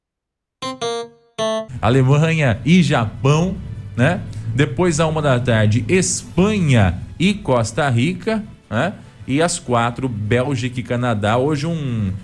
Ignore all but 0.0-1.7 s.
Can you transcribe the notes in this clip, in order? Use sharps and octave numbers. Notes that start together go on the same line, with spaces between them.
C4
A#3
A3